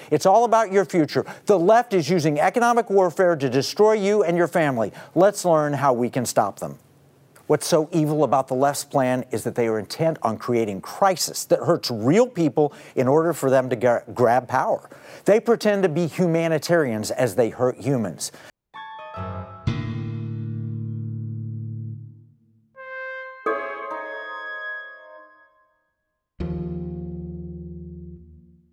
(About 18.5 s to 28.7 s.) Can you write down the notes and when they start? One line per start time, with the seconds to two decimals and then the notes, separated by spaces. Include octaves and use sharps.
18.74 A5 C#6 G#6
18.99 D#5
19.14 G#1 F#2 E5
19.67 A2 D3 A#3
22.77 C5
23.46 G#4 A4 C5 C#5 E5
23.90 D#4 G#6
26.40 D#2 F3